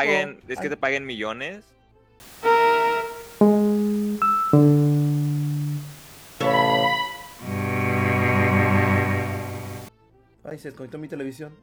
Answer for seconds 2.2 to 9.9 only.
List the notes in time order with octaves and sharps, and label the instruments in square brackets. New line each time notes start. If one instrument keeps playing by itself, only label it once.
[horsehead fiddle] A#4 E5
[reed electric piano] G#3
E6
D3
[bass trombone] A1 [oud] C3 A4 C#5 [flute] F5 [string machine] B5
[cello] G2 B2